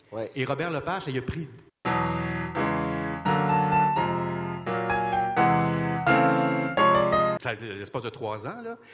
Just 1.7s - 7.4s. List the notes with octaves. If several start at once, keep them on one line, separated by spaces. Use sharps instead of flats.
E2 B2 F#3
E2 C#3 E3 G#3
F#2 D3 F#3 A#3 A#5
A5
A5
F2 C3 F3 G#3 A#5
A#2 F#3 A#3
G#5
G5
E2 C3 E3 G#3 F#5
C#3 E3 A3 C4 F5
C3 F3 G#3 C#5
D5
D#5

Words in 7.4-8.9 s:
l'espace de trois ans, là,